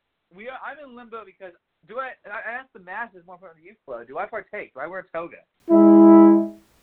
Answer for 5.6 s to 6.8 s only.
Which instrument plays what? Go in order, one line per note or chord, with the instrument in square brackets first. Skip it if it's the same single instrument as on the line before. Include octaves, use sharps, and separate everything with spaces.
[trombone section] G#3 E4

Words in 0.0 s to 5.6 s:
we are, I'm in limbo because do I? I asked the masses more important the youth flow. Do I partake? Do I wear a toga?